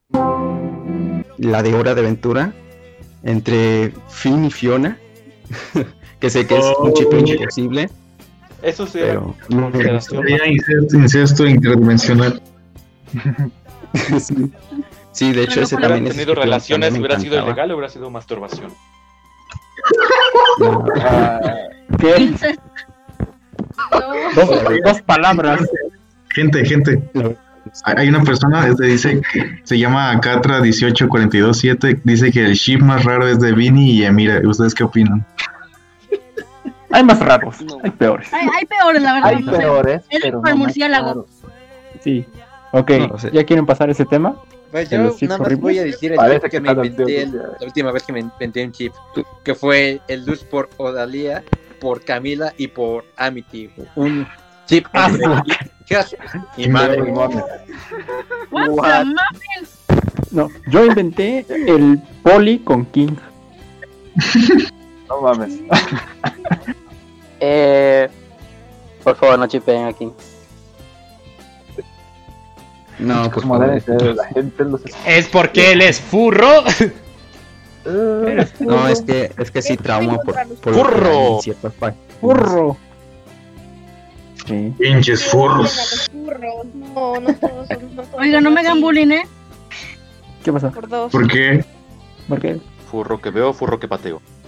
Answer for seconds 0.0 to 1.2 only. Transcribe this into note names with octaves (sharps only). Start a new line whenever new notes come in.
F2 C3 E3 B3 C4 E4
F2 E3 G3 B3 E4